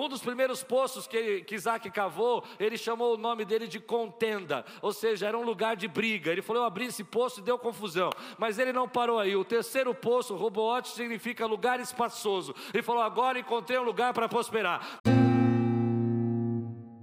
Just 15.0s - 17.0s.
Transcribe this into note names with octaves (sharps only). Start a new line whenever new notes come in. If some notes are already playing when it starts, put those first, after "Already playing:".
A#2 C4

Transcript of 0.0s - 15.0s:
Um dos primeiros poços que, que Isaac cavou, ele chamou o nome dele de contenda, ou seja, era um lugar de briga. Ele falou: Eu abri esse poço e deu confusão, mas ele não parou aí. O terceiro poço, Robote, significa lugar espaçoso. Ele falou: agora encontrei um lugar para prosperar.